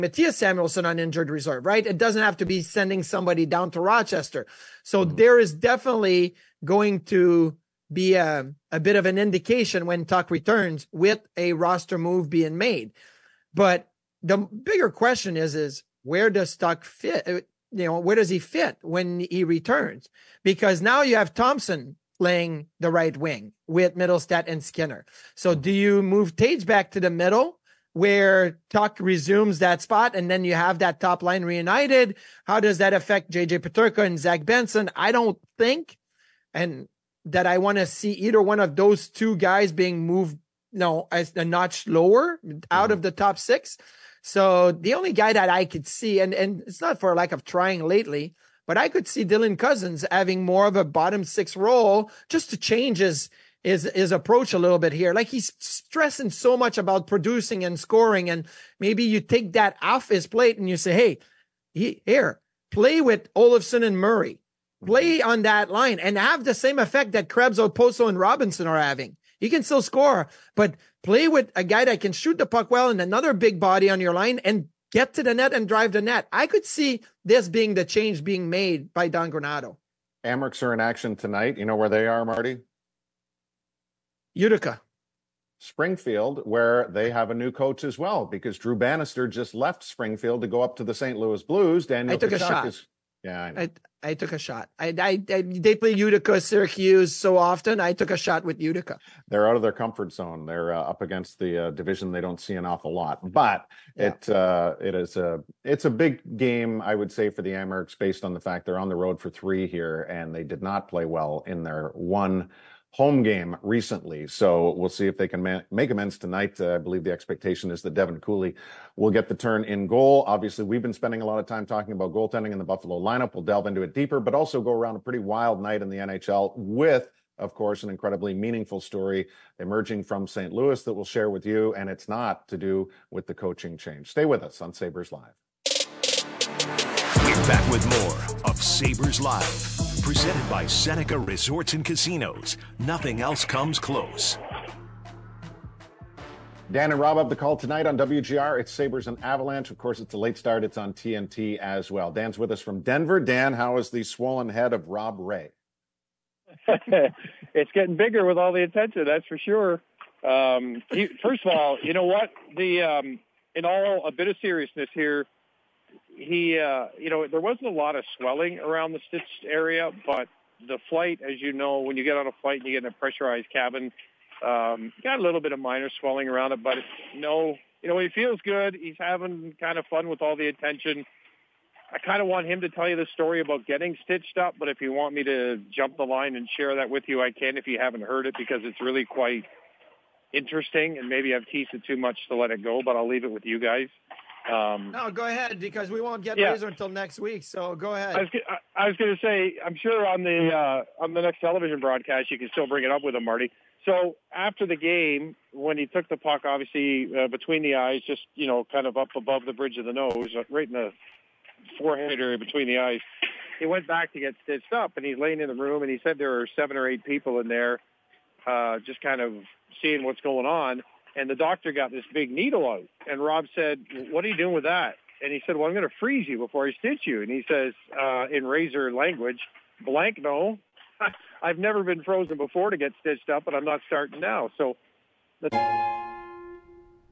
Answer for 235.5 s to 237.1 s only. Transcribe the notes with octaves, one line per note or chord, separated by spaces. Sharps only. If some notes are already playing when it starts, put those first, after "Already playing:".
F4 F5 G#5